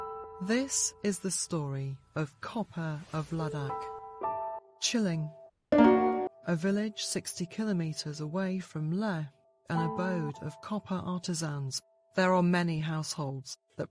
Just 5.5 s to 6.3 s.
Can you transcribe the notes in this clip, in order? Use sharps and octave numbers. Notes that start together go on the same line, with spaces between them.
D4
A#3
F#4